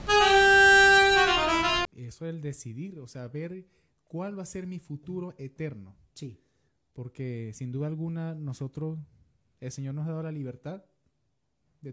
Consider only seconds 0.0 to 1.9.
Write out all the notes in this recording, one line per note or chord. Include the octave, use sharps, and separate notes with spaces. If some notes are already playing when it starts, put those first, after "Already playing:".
G#4
G4
F#4
F4
D#4
E4
F4